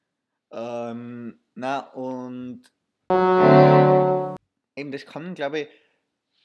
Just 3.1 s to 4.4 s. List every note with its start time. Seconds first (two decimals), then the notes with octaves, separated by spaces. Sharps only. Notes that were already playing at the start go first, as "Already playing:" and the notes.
Already playing: F#3
3.38 D3 A3 C4